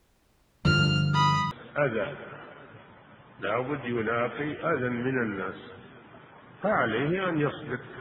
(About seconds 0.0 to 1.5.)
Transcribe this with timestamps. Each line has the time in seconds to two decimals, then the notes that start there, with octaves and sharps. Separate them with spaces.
0.65 G2 D3 F3 F6
1.14 B5 D#6